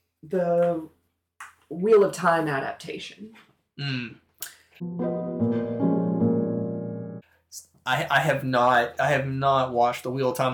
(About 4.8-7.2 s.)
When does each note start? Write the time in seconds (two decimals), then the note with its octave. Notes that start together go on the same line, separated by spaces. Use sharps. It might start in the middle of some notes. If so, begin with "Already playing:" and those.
Already playing: F3 B3
4.99 B3 F4 B4 D#5
5.40 A#2
5.80 F3 G#3 C#4
6.20 A#2